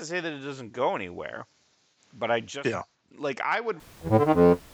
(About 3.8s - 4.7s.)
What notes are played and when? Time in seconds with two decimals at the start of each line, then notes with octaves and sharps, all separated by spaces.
4.02 E2
4.10 A2
4.18 D3
4.25 D#3
4.33 F2